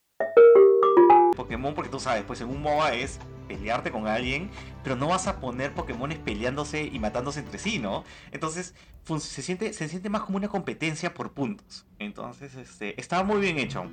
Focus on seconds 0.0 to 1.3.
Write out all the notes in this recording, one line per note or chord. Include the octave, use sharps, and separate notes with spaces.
E5
A#4
G4
D6
F4
G#5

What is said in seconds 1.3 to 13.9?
Pokémon, porque tú sabes, pues en un MOBA es pelearte con alguien, pero no vas a poner Pokémones peleándose y matándose entre sí, ¿no? Entonces se siente, se siente más como una competencia por puntos. Entonces, este, estaba muy bien hecho.